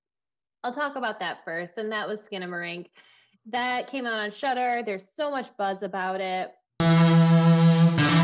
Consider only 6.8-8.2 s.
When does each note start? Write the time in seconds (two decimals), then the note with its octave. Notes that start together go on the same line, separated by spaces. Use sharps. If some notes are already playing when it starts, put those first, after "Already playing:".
Already playing: E3
7.98 D3
8.08 E3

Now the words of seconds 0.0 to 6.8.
I'll talk about that first, and that was Skinamarink. That came out on Shudder. There's so much buzz about it.